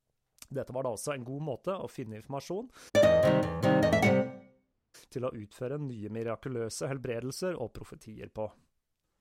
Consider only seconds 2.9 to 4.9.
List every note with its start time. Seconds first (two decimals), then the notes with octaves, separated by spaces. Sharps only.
2.95 D5
3.02 E2 D#5
3.23 C3 D#3 G3
3.43 E2
3.63 C3 D#3 G3
3.82 E2 D#5
3.93 E5
4.02 C3 D#3 G3 F#5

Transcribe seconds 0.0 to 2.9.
Dette var da også en god måte å finne informasjon